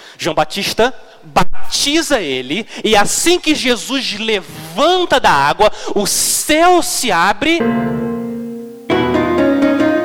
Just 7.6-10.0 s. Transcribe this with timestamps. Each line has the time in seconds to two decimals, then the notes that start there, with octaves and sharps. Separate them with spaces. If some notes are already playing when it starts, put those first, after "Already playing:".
Already playing: D2 C3 F3 A3 A#3 C4
8.90 E2 B2 G3 E4 F#4
9.14 D#4 F4
9.38 C#4 D#4
9.62 C#4 D#4
9.80 D#4 F4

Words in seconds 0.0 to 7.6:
João Batista batiza ele, e assim que Jesus levanta da água, o céu se abre.